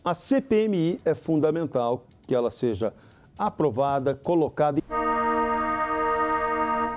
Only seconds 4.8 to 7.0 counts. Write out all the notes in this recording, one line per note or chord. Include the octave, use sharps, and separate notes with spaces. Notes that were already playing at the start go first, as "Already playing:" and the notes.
A#3 D#4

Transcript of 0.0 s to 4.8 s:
a CPMI é fundamental que ela seja aprovada, colocada